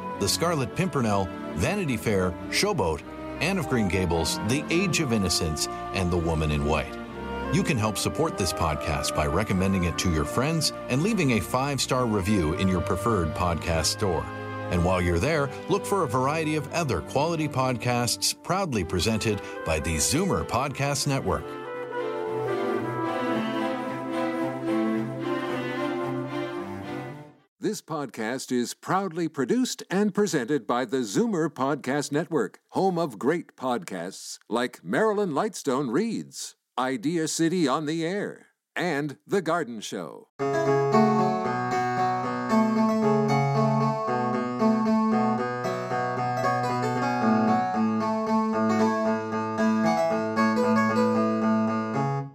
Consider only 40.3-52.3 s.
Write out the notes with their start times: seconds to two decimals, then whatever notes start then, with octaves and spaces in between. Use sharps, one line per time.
40.40 C#3
40.53 E4
40.66 C#3
40.92 A3 F#4
41.19 F#3
41.45 B2
41.71 B2 F#4
41.97 F#3
42.23 B2
42.49 A3 A4
42.76 A3
42.89 E5
43.02 C#3
43.28 C#3 F#5
43.55 A3
43.80 A3
44.08 B2
44.33 B2
44.60 A3
44.86 A3
45.12 B2
45.38 B2
45.64 F#3 E5
45.90 B2
46.17 B2
46.37 E5
46.43 B2 C#5
46.63 B4
46.69 B2
46.83 A4
46.95 B2
47.02 C#4
47.21 A2
47.48 F#3
47.74 A2
48.01 A3
48.27 A3
48.53 A2
48.70 F#4
48.79 A3 E4
49.06 A2
49.32 A2
49.58 A2 E4
49.84 E3 F#5
49.97 E5
50.11 A2
50.36 A2 C#5
50.56 B4
50.63 A2
50.76 C#5
50.89 A2
50.96 B4
51.15 A2
51.42 A2
51.68 A2
51.94 C#3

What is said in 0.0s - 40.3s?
The Scarlet Pimpernel, Vanity Fair, Showboat, Anne of Green Gables, The Age of Innocence, and The Woman in White. You can help support this podcast by recommending it to your friends and leaving a five star review in your preferred podcast store. And while you're there, look for a variety of other quality podcasts proudly presented by the Zoomer Podcast Network. This podcast is proudly produced and presented by the Zoomer Podcast Network, home of great podcasts like Marilyn Lightstone Reads, Idea City on the Air, and The Garden Show.